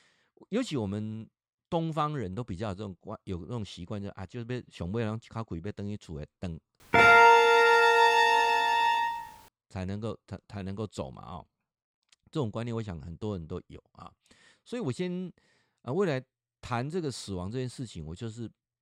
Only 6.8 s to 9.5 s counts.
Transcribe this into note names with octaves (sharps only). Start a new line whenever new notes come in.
A#4 F5 A5 A#5